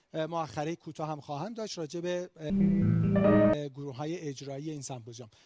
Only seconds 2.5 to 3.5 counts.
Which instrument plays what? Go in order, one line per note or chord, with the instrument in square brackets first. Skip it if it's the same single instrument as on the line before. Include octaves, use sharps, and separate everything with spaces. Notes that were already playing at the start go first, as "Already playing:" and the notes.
Already playing: [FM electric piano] G3
E3
A2
G3
[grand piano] D5
[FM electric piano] G#3 [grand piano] D#4 D#5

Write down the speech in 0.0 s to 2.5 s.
مؤخره کوتاه هم خواهم داشت راجع به